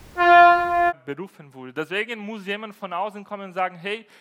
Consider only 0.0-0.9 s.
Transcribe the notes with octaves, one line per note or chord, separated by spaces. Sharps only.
F4
F4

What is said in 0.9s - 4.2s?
berufen wurde. Deswegen muss jemand von außen kommen und sagen, hey,